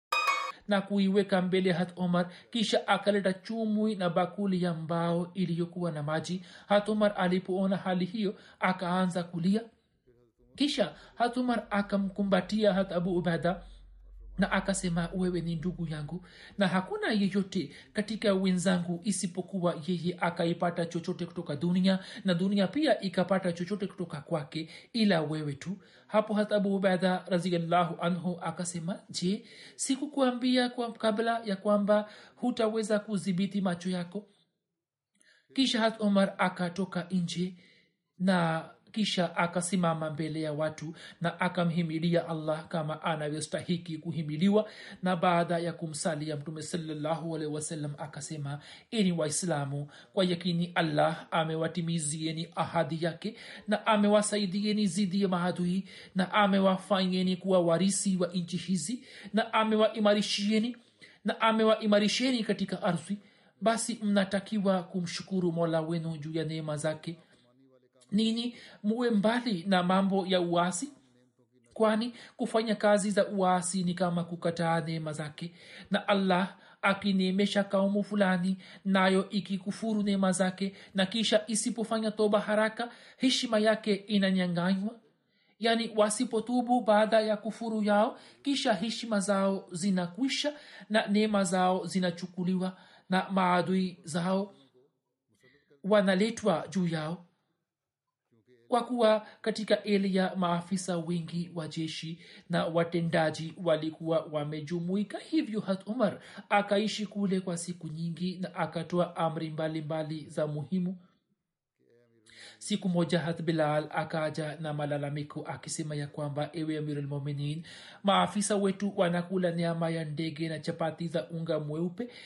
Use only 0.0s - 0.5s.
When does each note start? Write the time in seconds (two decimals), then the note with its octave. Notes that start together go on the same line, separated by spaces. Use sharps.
0.12 D#6
0.27 C#6